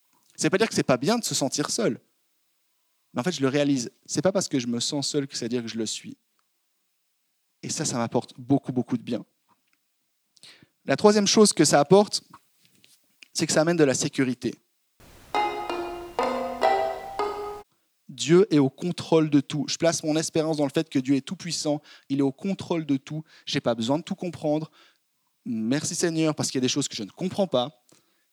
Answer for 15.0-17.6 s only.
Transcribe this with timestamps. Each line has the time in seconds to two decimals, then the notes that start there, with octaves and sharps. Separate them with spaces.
15.35 F4 G#4
15.69 F4
16.19 B3 C5 F5
16.62 G4 E5 G5
17.19 G#4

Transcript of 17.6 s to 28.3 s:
Dieu est au contrôle de tout. Je place mon espérance dans le fait que Dieu est tout puissant, il est au contrôle de tout. Je n'ai pas besoin de tout comprendre. Merci Seigneur parce qu'il y a des choses que je ne comprends pas.